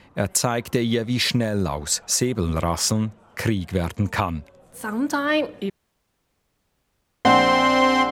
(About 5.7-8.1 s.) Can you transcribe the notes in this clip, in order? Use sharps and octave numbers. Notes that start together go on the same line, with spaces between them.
A#1 C4 F#5 C6